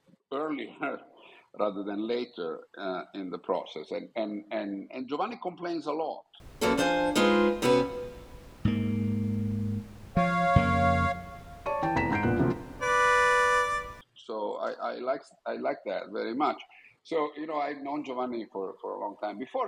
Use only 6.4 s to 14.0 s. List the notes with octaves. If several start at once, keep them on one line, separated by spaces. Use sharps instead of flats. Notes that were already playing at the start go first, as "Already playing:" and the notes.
F#2 E3 F#3 A#3 F#4 A4
F3 D4 C5 F5 G5 G#5
G#3 D#4 F4 G#4 B4 C5
C3 B3 C#4 F#4 A#4 B4
G#2 A#3
F3 C#5 F5
F2 C#3 A#3
C#5 D5 A5 C#6 D#7
E3 G5 A5
F1 E2 A#5 B6 E7
G#2 A#5 G6 C7 D7
E1 A#1 A#2 B3 F#6
D2 C3 F3 F#3 A#3
B4 D5